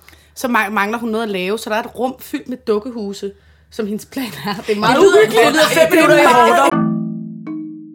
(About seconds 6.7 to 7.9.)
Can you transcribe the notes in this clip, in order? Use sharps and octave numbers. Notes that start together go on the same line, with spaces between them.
E3 F#3 A3 C4 E4
D#4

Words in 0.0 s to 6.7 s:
så ma- mangler hun noget at lave. Så der er et rum fyldt med dukkehuse som hendes plan er. Det er meget Det lyder- uhyggeligt. det lyder fem minutter i er meget Horter.